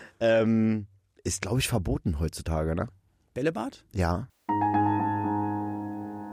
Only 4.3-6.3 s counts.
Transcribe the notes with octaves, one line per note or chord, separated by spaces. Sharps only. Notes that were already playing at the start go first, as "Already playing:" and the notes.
G#2 A#5
G#5
G#2 G#5
A5
G#2 A5
G#2